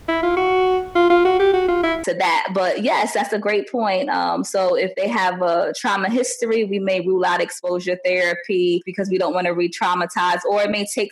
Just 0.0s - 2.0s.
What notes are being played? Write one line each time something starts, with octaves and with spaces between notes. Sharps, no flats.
E4
F4
F#4
F4
F4
F#4
G4
F#4
F4
E4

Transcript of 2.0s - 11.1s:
to that. But yes, that's a great point. Um, so if they have a trauma history, we may rule out exposure therapy because we don't want to re traumatize, or it may take